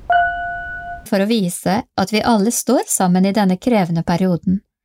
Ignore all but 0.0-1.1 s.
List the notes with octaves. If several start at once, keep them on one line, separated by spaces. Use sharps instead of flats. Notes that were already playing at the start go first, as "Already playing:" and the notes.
F5 F#6